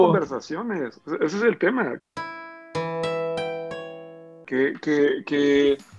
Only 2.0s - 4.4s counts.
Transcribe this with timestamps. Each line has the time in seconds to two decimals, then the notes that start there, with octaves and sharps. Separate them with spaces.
2.17 E4
2.75 E3
3.03 E5
3.37 G5
3.71 C#5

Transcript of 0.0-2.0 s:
conversaciones. Ese es el tema,